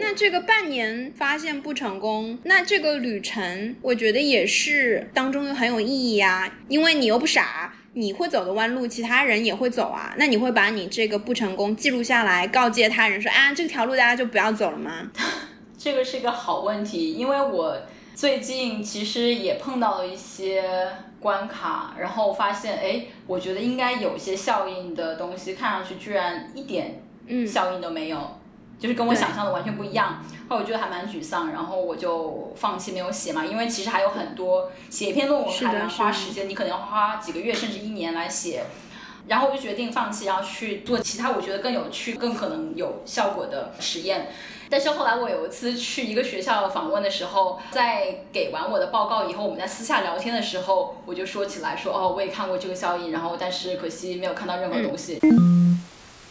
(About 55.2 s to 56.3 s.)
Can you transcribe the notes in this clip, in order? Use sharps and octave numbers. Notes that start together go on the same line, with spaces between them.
D#4
A#3
F3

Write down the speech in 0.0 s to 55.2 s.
那这个半年发现不成功，那这个旅程我觉得也是当中很有意义啊，因为你又不傻，你会走的弯路，其他人也会走啊。那你会把你这个不成功记录下来，告诫他人说啊，这条路大家就不要走了吗？这个是一个好问题，因为我最近其实也碰到了一些关卡，然后发现，哎，我觉得应该有些效应的东西，看上去居然一点嗯效应都没有，就是跟我想象的完全不一样。后来我觉得还蛮沮丧，然后我就放弃没有写嘛，因为其实还有很多写一篇论文还蛮花时间，你可能要花几个月甚至一年来写。然后我就决定放弃，然后去做其他我觉得更有趣、更可能有效果的实验。但是后来我有一次去一个学校访问的时候，在给完我的报告以后，我们在私下聊天的时候，我就说起来说，哦，我也看过这个效应，然后但是可惜没有看到任何东西。